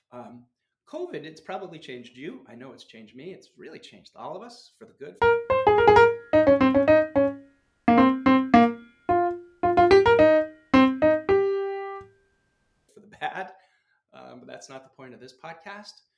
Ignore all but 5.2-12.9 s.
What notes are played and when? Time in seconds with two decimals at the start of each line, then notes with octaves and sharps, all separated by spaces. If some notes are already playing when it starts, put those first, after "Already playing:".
5.22 A#4
5.50 C5
5.67 G#4
5.78 A#4
5.87 G#4
5.96 A#4
6.33 D#4
6.47 C#4
6.61 C4
6.74 C#4
6.88 D#4
7.16 C#4
7.88 A#3
7.98 C4
8.26 C4
8.54 A#3
9.09 F4
9.63 F4
9.77 F4
9.91 G4
10.06 A#4
10.19 D#4
10.74 C4
11.02 D#4
11.29 G4